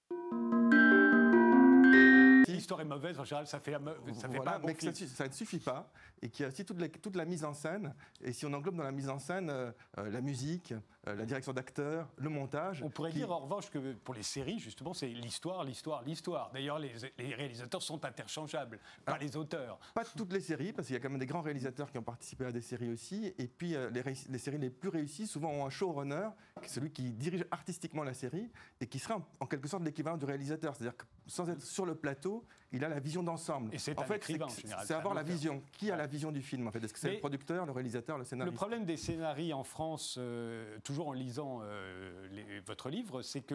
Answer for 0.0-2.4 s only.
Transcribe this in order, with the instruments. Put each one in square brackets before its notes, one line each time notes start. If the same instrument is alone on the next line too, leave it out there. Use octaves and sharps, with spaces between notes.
[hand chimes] F4
A#3
A#3
D4 G6
G4
A#3
F4
C4
C4
G6
G4 A#6
C4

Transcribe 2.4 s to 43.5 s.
Si l'histoire est mauvaise, en général, ça fait, ça fait pas un bon mais que ça, ne suffit pas, et qu'il y a aussi toute la, toute la, mise en scène. Et si on englobe dans la mise en scène euh, euh, la musique, euh, la direction d'acteurs, le montage. On pourrait dire en revanche que pour les séries, justement, c'est l'histoire, l'histoire, l'histoire. D'ailleurs, les, les, réalisateurs sont interchangeables, pas les auteurs. Pas toutes les séries, parce qu'il y a quand même des grands réalisateurs qui ont participé à des séries aussi. Et puis, les, les, séries les plus réussies, souvent, ont un showrunner, celui qui dirige artistiquement la série, et qui sera en quelque sorte l'équivalent du réalisateur. C'est-à-dire que sans être sur le plateau, il a la vision d'ensemble. Et c'est en fait, c'est avoir la vision. Qui a la vision du film en fait? Est-ce que c'est le producteur, le réalisateur, le scénariste? Le problème des scénarii en France, euh, toujours en lisant euh, votre livre, c'est que